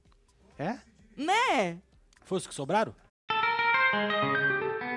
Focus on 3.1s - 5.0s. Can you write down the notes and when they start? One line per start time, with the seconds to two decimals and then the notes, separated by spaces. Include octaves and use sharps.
3.30 A4
3.43 A#4
3.59 A#4
3.74 C5
3.93 G#3
4.10 D#5
4.22 C#3
4.35 G6
4.50 G4
4.62 A4
4.81 B3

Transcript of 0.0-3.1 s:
É? Né? Foi os que sobraram?